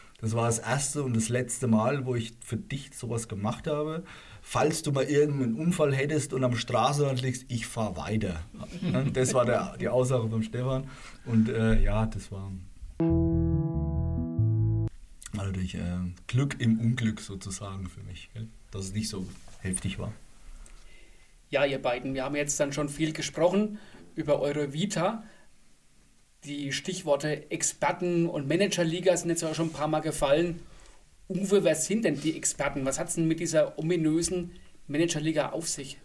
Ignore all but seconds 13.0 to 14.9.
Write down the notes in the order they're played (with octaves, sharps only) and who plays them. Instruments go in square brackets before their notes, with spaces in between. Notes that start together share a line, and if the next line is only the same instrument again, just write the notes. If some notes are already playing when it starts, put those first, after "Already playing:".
Already playing: [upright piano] E3
[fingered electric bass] E1
E1
D3
D2
E1
B3
A2
A1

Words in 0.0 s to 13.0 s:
das war das erste und das letzte Mal, wo ich für dich sowas gemacht habe. Falls du mal irgendeinen Unfall hättest und am Straßenrand liegst, ich fahre weiter. Das war der, die Aussage von Stefan. Und äh, ja, das war